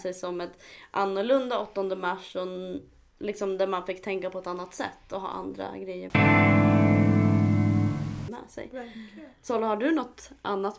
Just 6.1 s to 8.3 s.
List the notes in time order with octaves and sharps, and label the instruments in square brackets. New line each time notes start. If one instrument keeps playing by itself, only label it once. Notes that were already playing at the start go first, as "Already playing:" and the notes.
[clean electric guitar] G#2 D3 E3 A3 C4 D4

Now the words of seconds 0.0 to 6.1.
sig som ett annorlunda 8 mars och liksom där man fick tänka på ett annat sätt och ha andra grejer